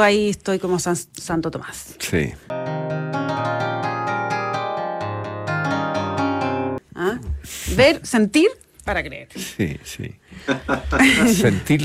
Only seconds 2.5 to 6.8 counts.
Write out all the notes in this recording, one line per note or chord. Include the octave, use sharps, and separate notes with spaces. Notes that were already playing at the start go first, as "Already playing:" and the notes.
Already playing: C3 F3 D#4
D#3
D#3
A#2 C#4
D#4
A#2
F4
F3 G4
A#2 G#4
G3 A#4
G3 G#4
G#3 G4
F3
G#2
G#2
D#3 F4
C#4
G3 D#4
G2 D#4
G3 C#4
C3 C4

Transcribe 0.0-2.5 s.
ahí estoy como San- Santo Tomás. Sí,